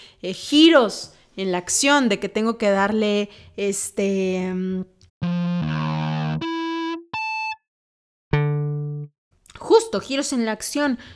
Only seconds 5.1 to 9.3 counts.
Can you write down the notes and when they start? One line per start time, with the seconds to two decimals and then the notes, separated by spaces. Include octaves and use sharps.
5.22 F3
5.62 D#2
6.42 E4
7.14 A5
8.33 D3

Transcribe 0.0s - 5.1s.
eh, giros en la acción, de que tengo que darle este mm,